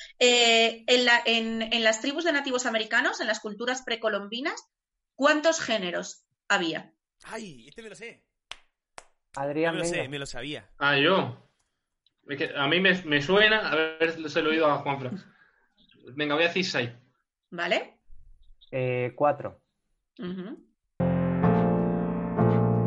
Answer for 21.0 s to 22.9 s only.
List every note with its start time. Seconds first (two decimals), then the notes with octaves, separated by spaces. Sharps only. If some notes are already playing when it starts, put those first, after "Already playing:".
Already playing: F1 F2 C3 F3 C4
21.42 A#1 A#2 F3 A3
22.37 A#1 A#2 F3 A3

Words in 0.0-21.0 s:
Eh, en, la- en- en las tribus de nativos americanos, en las culturas precolombinas, ¿cuántos géneros había? Ay, este me lo sé. Adrián, me lo sé, me lo sabía. Ah, yo. Es que a mí me, me suena, a ver, se lo he oído a Juanfran. Venga, voy a decir 6. ¿Vale? Eh, cuatro. Ujú,